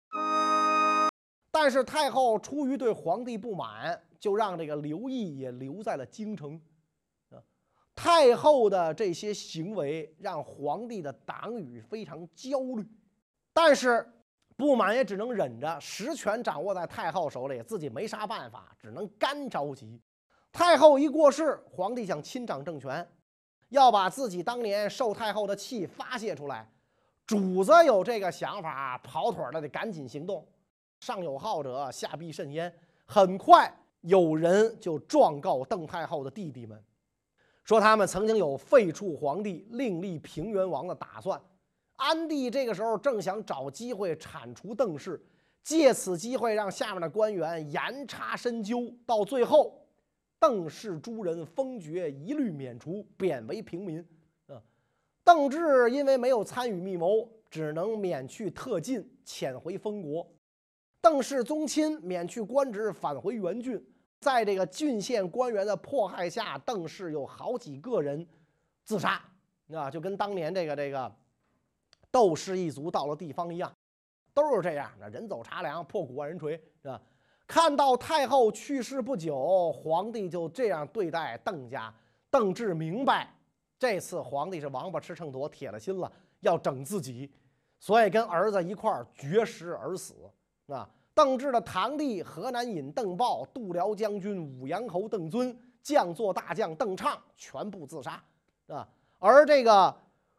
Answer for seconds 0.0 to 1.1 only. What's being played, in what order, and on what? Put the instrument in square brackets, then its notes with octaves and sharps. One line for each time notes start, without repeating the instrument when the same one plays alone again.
[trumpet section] G#3 C4 D#4 D#6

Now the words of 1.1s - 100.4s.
但是太后出于对皇帝不满，就让这个刘毅也留在了京城啊。太后的这些行为让皇帝的党羽非常焦虑，但是不满也只能忍着，实权掌握在太后手里，自己没啥办法，只能干着急。太后一过世，皇帝想亲掌政权，要把自己当年受太后的气发泄出来。主子有这个想法，跑腿的得赶紧行动。上有好者，下必甚焉。很快有人就状告邓太后的弟弟们，说他们曾经有废黜皇帝、另立平原王的打算。安帝这个时候正想找机会铲除邓氏，借此机会让下面的官员严查深究，到最后。邓氏诸人封爵一律免除，贬为平民。啊，邓志因为没有参与密谋，只能免去特进，遣回封国。邓氏宗亲免去官职，返回原郡。在这个郡县官员的迫害下，邓氏有好几个人自杀。啊，就跟当年这个这个窦氏一族到了地方一样，都是这样。那人走茶凉，破鼓万人锤，是吧？看到太后去世不久，皇帝就这样对待邓家。邓志明白，这次皇帝是王八吃秤砣，铁了心了，要整自己，所以跟儿子一块绝食而死。啊，邓志的堂弟河南尹邓豹、度辽将军武阳侯邓尊、将作大将邓畅全部自杀。啊，而这个